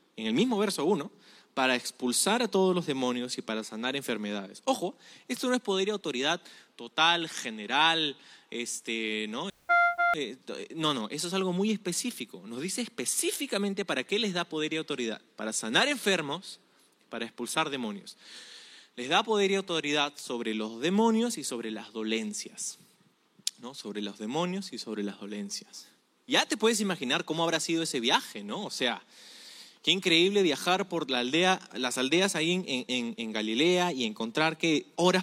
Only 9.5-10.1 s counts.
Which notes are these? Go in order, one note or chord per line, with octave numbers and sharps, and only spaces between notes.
F5
F5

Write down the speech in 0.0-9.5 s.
en el mismo verso 1, para expulsar a todos los demonios y para sanar enfermedades. Ojo, esto no es poder y autoridad total, general, este, ¿no?